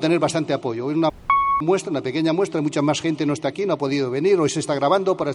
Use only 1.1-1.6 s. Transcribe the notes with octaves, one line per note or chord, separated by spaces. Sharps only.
C#6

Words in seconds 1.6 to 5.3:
muestra, una pequeña muestra, mucha más gente no está aquí, no ha podido venir, hoy se está grabando para